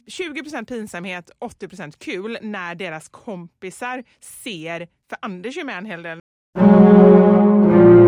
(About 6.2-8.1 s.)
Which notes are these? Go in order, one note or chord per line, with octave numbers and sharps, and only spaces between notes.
F#3 G#3
A#2 F3 G3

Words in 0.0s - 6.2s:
20% pinsamhet, 80% kul när deras kompisar ser för Anders är med en hel del